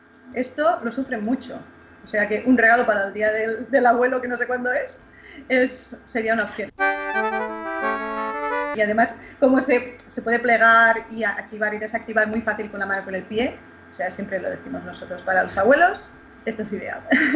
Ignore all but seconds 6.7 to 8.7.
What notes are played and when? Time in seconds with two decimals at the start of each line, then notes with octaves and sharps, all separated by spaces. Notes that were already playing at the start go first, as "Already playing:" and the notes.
6.80 D4 G4 G5
6.97 G4
7.09 A5
7.14 A3 G4 G5
7.23 A4 A5
7.31 A3 G4 G5
7.39 B4
7.49 E4
7.65 G4
7.82 A3 C#4 C#5
7.99 A3
8.16 A4
8.33 D4
8.42 A4
8.50 D4 B4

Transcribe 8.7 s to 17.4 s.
Y además, como se, se puede plegar y activar y desactivar muy fácil con la mano con el pie, o sea, siempre lo decimos nosotros, para los abuelos, esto es ideal.